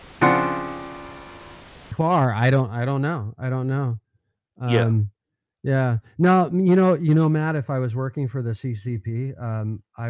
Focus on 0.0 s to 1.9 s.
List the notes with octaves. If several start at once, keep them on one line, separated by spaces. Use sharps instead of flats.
C#3 F3 C4 D4 F#5 C6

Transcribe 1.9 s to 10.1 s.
far. I don't. I don't know. I don't know. Yeah. Um, yeah. No. You know. You know, Matt. If I was working for the CCP, um, I